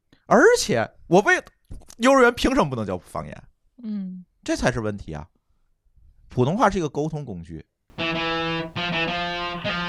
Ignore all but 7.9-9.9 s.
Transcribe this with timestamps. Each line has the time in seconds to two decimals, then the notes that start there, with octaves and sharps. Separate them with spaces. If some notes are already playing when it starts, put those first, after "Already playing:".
7.99 E3
8.15 E3
8.76 F3
8.92 E3
9.07 F3
9.65 G#3
9.69 F3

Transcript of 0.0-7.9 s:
而且我为幼儿园凭什么不能教方言？嗯。这才是问题啊！普通话是一个沟通工具，